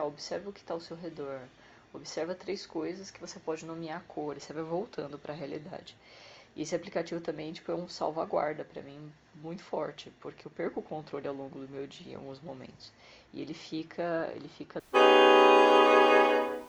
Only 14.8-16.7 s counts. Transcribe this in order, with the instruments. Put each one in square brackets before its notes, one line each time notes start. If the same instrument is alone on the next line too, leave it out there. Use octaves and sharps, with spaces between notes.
[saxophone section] B3 C#4 D#4 G4 G#4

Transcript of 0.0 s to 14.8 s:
ah, observa o que está ao seu redor, observa três coisas que você pode nomear a cor, e você vai voltando para a realidade. Esse aplicativo também tipo, é um salvaguarda para mim muito forte, porque eu perco o controle ao longo do meu dia em alguns momentos. E ele fica, ele fica